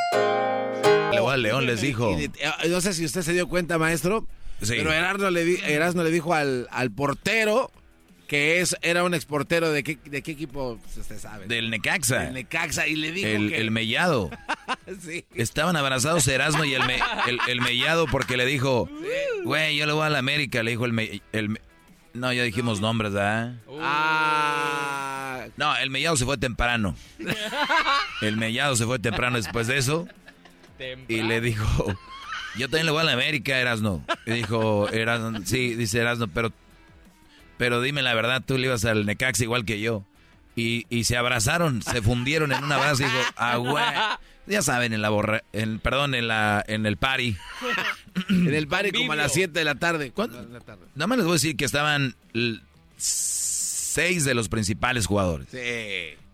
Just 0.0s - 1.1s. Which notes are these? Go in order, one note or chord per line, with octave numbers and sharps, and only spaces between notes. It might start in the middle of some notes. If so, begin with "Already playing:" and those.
Already playing: F5
A#2 G#3 C4
D#3 G#3 D#4 G#5